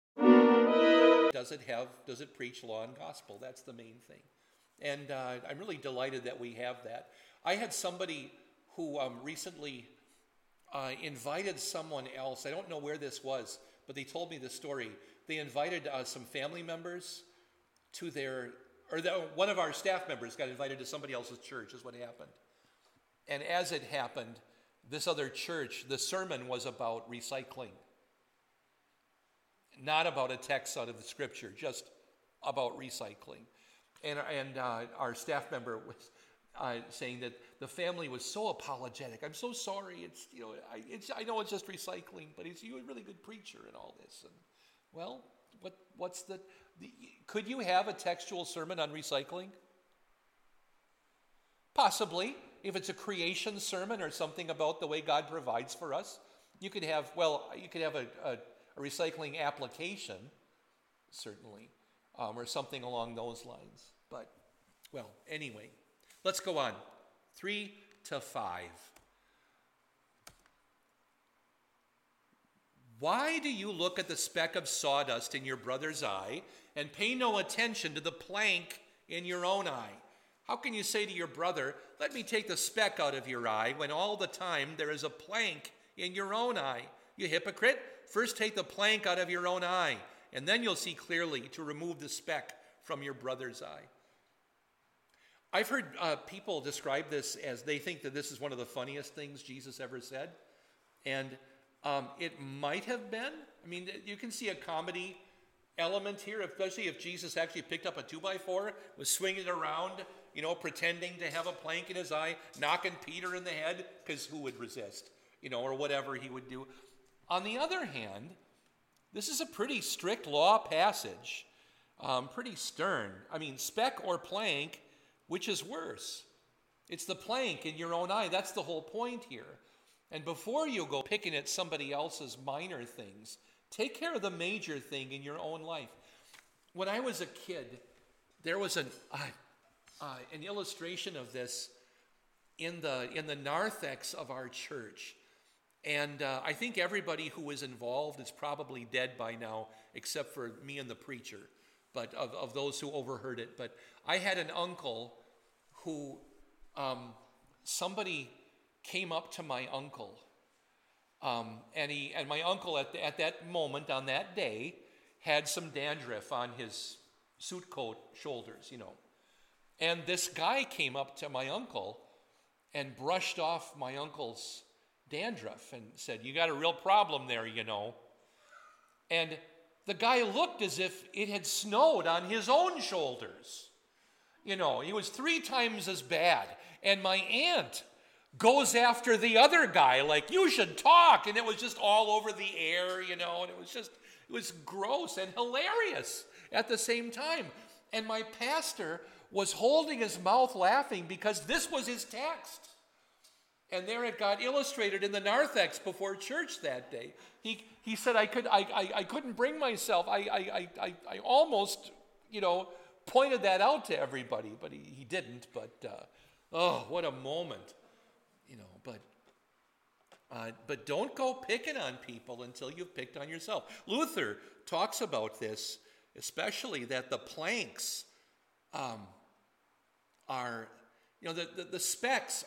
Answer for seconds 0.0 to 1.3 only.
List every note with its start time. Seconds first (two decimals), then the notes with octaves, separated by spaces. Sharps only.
0.19 A#3 B3 D4 F#4 A#4
0.68 E4 A#4 B4 D#5